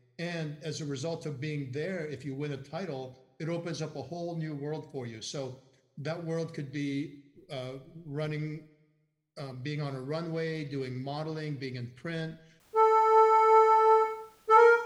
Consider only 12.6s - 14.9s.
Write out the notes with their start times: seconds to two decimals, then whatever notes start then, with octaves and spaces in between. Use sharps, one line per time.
12.75 A4
14.49 A4
14.57 A#4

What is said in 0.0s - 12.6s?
And as a result of being there, if you win a title, it opens up a whole new world for you. So that world could be uh, running um, being on a runway, doing modeling, being in print,